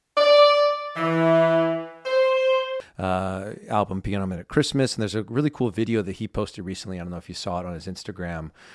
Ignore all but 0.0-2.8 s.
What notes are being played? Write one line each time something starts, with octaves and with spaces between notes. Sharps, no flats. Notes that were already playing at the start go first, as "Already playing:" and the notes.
D5
E3
C5